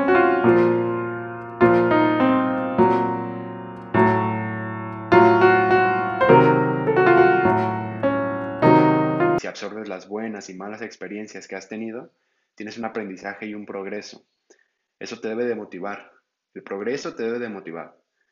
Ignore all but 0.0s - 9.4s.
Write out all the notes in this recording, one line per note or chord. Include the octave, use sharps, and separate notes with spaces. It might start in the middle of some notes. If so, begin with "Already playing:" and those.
Already playing: C4 C#4
F#4
F4
A#2 F3
A#2 F3 F4
D#4
C4
A#2 F#3
A2 F#3
A2 F#3 F4
F#4
F#4
C5
C3 D#3 F#3 A#4
A4
F#4
F4
F#4
A2 F#3
C#4
C3 D#3 F#3 D#4
F4